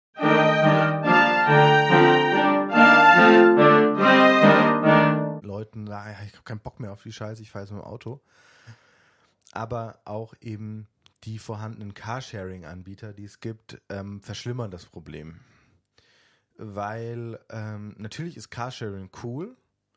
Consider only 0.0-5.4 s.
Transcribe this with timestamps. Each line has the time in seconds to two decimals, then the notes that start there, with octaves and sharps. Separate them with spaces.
0.19 D#3 A3 D4 D#5 G5
0.62 D#3 G3 D4
1.04 F3 A#3 D4 F5 A5
1.46 D3 A3 D4 G5 A#5
1.88 D3 F3 C4
2.31 G3 D4
2.73 D#3 A#3 D4 F5 A5
3.15 F3 A3 C4
3.57 D3 A3 D4
3.99 G3 C4 C5 D#5
4.41 D#3 G3 A#3 D4
4.83 D#3 A3 D4